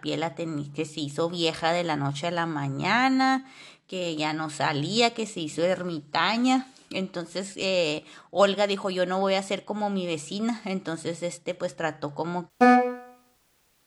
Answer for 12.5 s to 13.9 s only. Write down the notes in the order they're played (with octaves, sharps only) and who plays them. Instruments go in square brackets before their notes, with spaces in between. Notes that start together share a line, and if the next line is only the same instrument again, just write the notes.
[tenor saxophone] B3